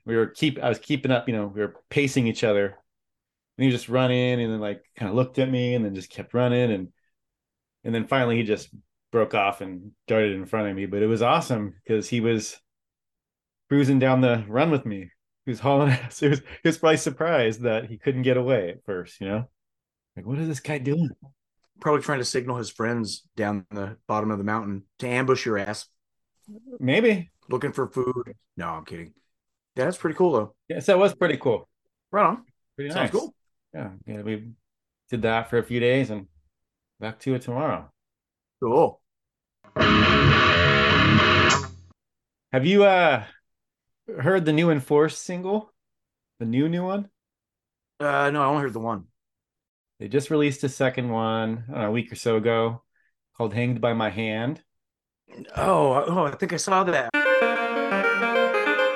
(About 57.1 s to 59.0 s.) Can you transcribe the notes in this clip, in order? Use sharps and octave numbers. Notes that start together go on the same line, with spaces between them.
D4
C5
A#3
A#3
C#4
G3
A#4
A#3
C5
G#4
D4
C5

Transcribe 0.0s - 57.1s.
We were keep I was keeping up, you know, we were pacing each other. And he just run in and then like kind of looked at me and then just kept running and and then finally he just broke off and darted in front of me. But it was awesome because he was cruising down the run with me. He was hauling ass. He was, he was probably surprised that he couldn't get away at first, you know? Like, what is this guy doing? Probably trying to signal his friends down the bottom of the mountain to ambush your ass. Maybe. Looking for food. No, I'm kidding. Yeah, that's pretty cool though. Yes, that was pretty cool. Right on. Pretty Sounds nice. cool. Yeah. Yeah. We did that for a few days and back to it tomorrow. Cool. Have you uh heard the new Enforced single? The new new one? Uh, no, I only heard the one. They just released a second one know, a week or so ago called Hanged by My Hand. Oh, oh, I think I saw that.